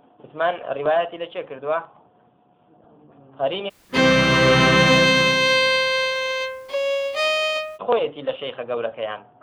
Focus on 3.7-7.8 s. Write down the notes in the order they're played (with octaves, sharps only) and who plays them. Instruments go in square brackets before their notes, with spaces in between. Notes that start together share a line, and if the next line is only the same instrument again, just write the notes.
[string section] C#2 C3 E3 G3 C4 [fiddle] C5
[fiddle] C#5
D#5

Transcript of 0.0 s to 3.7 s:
اسمان روايتي لشي كردوا؟ قريني